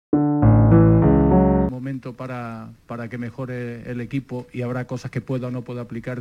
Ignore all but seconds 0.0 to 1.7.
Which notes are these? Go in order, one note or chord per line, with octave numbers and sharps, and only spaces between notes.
D3
A1
E3
C#2
F#3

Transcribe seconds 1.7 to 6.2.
momento, para, para que mejore el equipo y habrá cosas que pueda o no pueda aplicar